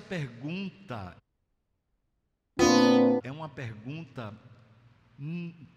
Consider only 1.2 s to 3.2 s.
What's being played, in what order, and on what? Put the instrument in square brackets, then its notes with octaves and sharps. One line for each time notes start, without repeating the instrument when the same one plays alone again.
[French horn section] A#2 C4 [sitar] B3 [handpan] D4 F4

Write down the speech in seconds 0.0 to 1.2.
pergunta